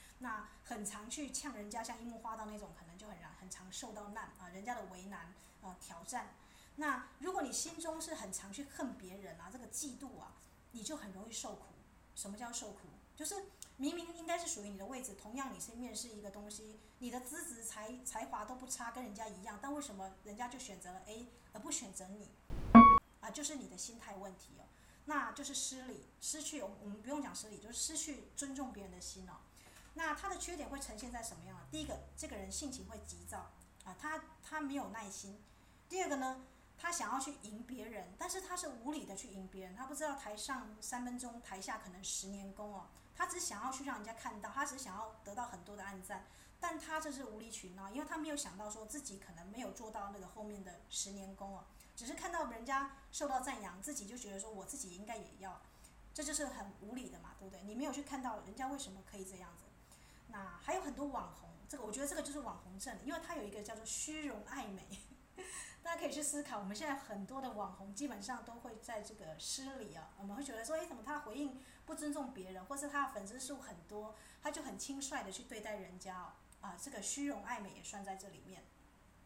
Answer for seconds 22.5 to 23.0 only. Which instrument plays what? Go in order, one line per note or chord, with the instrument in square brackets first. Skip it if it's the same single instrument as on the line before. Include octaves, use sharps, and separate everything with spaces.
[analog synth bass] A#3 [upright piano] C#6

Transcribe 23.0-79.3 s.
啊，就是你的心态问题哦。那就是失礼，失去我们不用讲失礼，就是失去尊重别人的心哦。那他的缺点会呈现在什么样？第一个，这个人性情会急躁啊，他他没有耐心。第二个呢？他想要去赢别人，但是他是无理的去赢别人。他不知道台上三分钟，台下可能十年功哦。他只想要去让人家看到，他只想要得到很多的暗赞，但他这是无理取闹，因为他没有想到说自己可能没有做到那个后面的十年功哦。只是看到人家受到赞扬，自己就觉得说我自己应该也要，这就是很无理的嘛，对不对？你没有去看到人家为什么可以这样子。那还有很多网红，这个我觉得这个就是网红症，因为他有一个叫做虚荣爱美。大家可以去思考，我们现在很多的网红基本上都会在这个失礼啊，我们会觉得说，哎，怎么他回应不尊重别人，或是他的粉丝数很多，他就很轻率的去对待人家哦，啊，这个虚荣爱美也算在这里面。